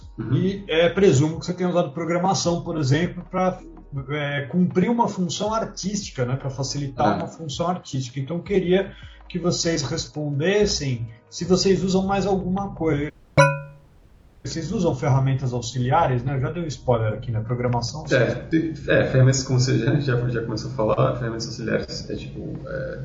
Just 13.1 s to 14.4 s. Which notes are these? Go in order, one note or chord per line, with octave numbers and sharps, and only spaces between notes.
D3 C#5 B5 F6 F#6 D#7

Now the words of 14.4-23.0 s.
Vocês usam ferramentas auxiliares, né? Eu já dei um spoiler aqui, né? Programação. É, é, ferramentas como você já, já, já começou a falar, ferramentas auxiliares, é tipo, é,